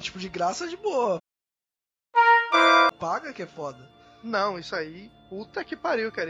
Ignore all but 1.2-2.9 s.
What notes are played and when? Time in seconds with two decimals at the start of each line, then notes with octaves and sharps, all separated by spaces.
2.16 A#4
2.52 D#4 E4 B4 C5 F5 D6